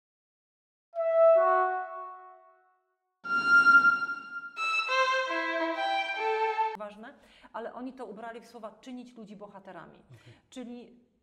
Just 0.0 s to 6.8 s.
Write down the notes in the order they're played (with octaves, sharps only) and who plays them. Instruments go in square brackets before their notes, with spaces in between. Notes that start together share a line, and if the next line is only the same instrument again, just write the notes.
[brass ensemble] E5
F#4
[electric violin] F6
[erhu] E6
C5
E4
G5
A4